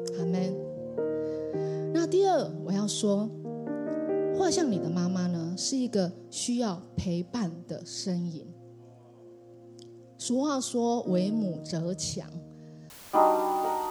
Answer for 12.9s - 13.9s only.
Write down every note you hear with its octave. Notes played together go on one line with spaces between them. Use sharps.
G3 D4 D#4 F#4
A#4 F#5